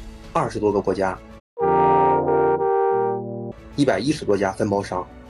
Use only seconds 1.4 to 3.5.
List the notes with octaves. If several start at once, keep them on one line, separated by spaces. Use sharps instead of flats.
F2 D3 F3 G4 A#4
G4 A#4
G4 A#4
A#2 G3